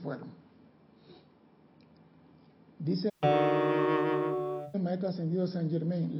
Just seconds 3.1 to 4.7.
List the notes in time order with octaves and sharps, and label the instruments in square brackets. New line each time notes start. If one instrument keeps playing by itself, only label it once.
[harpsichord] D3 [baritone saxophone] D#3 [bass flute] F#4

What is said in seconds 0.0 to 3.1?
fueron. Dice